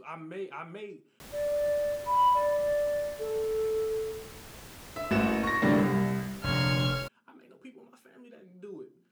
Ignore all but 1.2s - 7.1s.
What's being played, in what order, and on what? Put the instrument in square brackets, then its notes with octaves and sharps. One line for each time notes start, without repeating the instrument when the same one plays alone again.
[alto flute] D5
B5
D5
A4
[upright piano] E5
A1 A#3 F#4 E7
C#6 A#6
A2 D3 F#3 G3 A#3
C2
[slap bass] F1 F2 [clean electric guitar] A#2 D3 [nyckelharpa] C#5 [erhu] F6